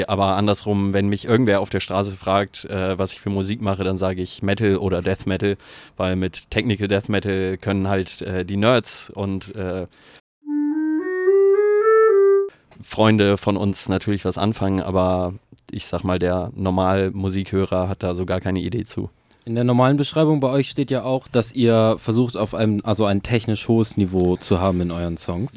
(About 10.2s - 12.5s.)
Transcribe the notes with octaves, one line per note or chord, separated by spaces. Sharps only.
D4
D#4
F#4
G4
G#4
A4
G4